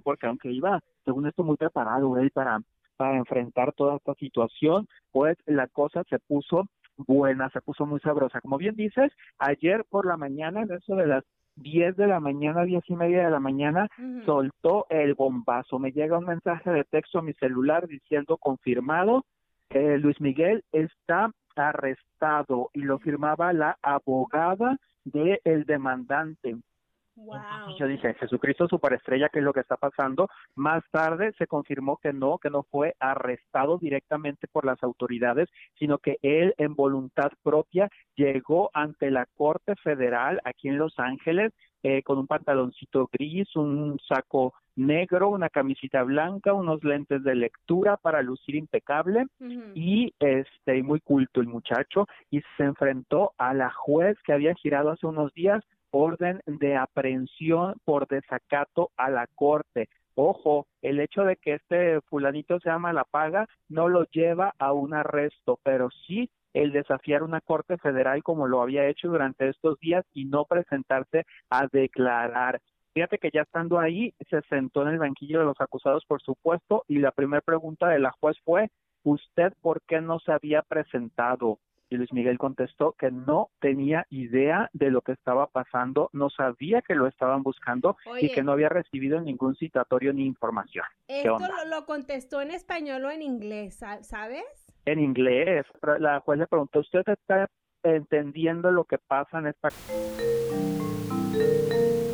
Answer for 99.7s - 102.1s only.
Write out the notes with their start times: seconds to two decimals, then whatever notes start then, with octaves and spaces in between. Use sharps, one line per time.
99.89 A3 E4 C5
100.19 C3 A#4
100.50 E3 G3 D4
100.80 A2
101.10 G3 C4 E4
101.33 A4
101.40 D3 A#4
101.71 F3 A#3 A#4